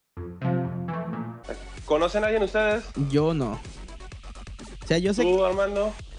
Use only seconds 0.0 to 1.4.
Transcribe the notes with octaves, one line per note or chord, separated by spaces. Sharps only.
F2
C3 F3
F2
E3
A3
A#2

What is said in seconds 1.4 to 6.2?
¿Conocen a alguien ustedes? yo no. O sea, yo sé que ¿Tú, Armando?